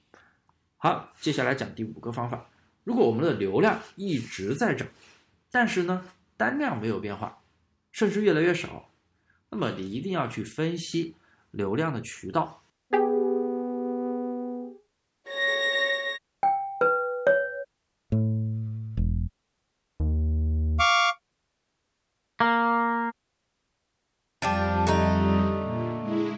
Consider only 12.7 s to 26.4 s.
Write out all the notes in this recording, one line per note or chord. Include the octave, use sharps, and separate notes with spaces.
B3 G4 G#4
C#5 A#6
G5
B4
C#5
A2
E1
D#2
F5 C#6 D6
A#3
F2 F3 G3 D4 G4
D3 A3 D#4
A#2
G#3 E4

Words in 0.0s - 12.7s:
好，接下来讲第五个方法。如果我们的流量一直在涨，但是呢单量没有变化，甚至越来越少，那么你一定要去分析流量的渠道。